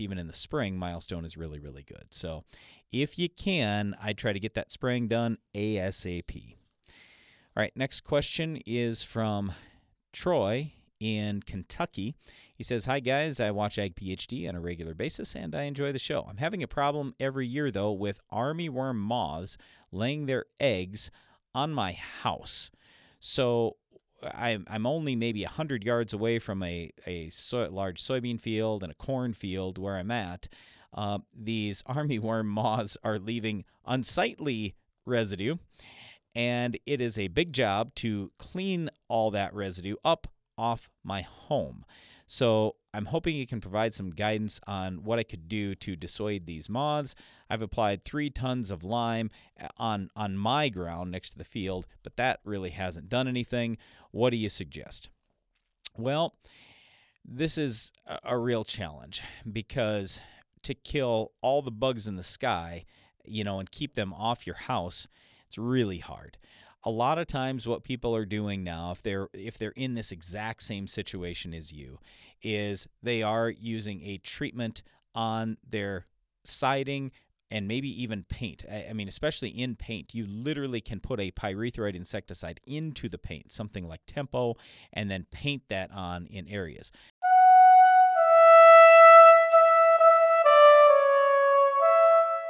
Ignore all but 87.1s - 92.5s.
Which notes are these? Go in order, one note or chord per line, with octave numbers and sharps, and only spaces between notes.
F#5
E5
E5
E5
D5
C#5
E5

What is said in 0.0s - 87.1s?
even in the spring milestone is really really good so if you can i try to get that spraying done asap all right next question is from troy in Kentucky. He says, Hi guys, I watch Ag PhD on a regular basis and I enjoy the show. I'm having a problem every year though with armyworm moths laying their eggs on my house. So I'm, I'm only maybe 100 yards away from a, a so, large soybean field and a corn field where I'm at. Uh, these armyworm moths are leaving unsightly residue, and it is a big job to clean all that residue up off my home. So I'm hoping you can provide some guidance on what I could do to dissuade these moths. I've applied three tons of lime uh, on, on my ground next to the field, but that really hasn't done anything. What do you suggest? Well, this is a, a real challenge because to kill all the bugs in the sky, you know, and keep them off your house, it's really hard a lot of times what people are doing now if they're if they're in this exact same situation as you is they are using a treatment on their siding and maybe even paint. I mean, especially in paint, you literally can put a pyrethroid insecticide into the paint, something like Tempo, and then paint that on in areas.